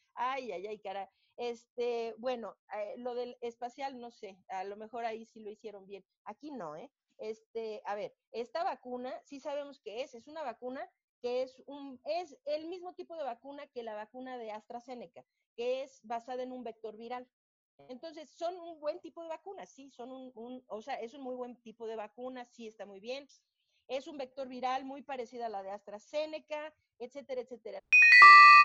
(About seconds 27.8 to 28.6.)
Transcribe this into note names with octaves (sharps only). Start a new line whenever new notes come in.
D#7
A#6
B6
D6